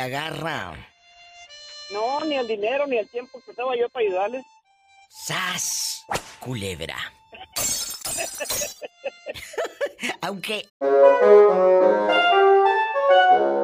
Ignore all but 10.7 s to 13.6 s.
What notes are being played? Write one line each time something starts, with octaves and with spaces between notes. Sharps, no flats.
C#3
B4
G#3
F#3
G#2
F5
G4
A5
C#5
F#5
C#2